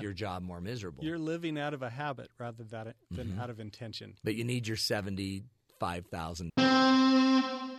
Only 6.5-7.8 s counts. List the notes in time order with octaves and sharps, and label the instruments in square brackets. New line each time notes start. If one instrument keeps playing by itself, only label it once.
[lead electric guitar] C4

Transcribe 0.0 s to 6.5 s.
Yeah. your job more miserable. You're living out of a habit rather than, than Mhm. out of intention. but you need your seventy-five thousand